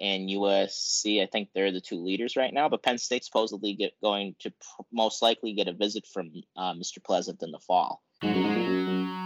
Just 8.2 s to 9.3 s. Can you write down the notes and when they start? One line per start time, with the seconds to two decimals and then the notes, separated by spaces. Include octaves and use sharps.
8.23 G#2 F#3
8.34 F#2 F#3
8.44 G#2 G#3
8.55 A#2 F#3
8.66 F#2
8.87 F#2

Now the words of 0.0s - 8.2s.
and USC, I think they're the two leaders right now, but Penn State supposedly get going to pr- most likely get a visit from uh, Mr. Pleasant in the fall.